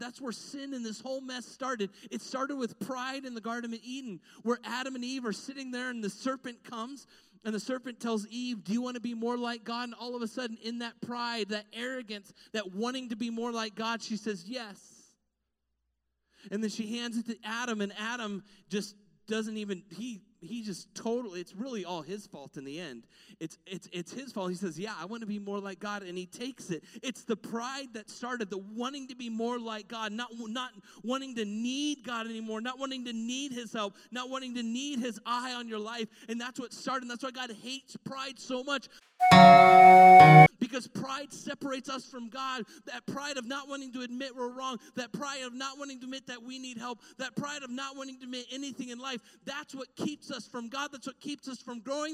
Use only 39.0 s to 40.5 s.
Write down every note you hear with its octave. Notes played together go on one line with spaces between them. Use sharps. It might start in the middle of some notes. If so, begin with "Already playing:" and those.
F#5
F#3 F5
F#5
D#3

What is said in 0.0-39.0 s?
That's where sin and this whole mess started. It started with pride in the Garden of Eden, where Adam and Eve are sitting there and the serpent comes and the serpent tells Eve, Do you want to be more like God? And all of a sudden, in that pride, that arrogance, that wanting to be more like God, she says, Yes. And then she hands it to Adam, and Adam just doesn't even, he he just totally it's really all his fault in the end. It's it's it's his fault. He says yeah i want to be more like god and he takes it. It's the pride that started the wanting to be more like god not not wanting to need god anymore not wanting to need his help not wanting to need his eye on your life and that's what started that's why god hates pride so much